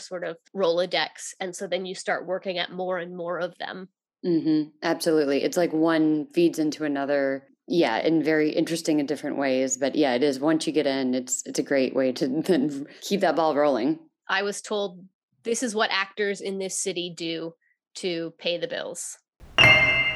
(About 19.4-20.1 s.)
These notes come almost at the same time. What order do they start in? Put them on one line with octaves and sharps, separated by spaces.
F7 E7 C7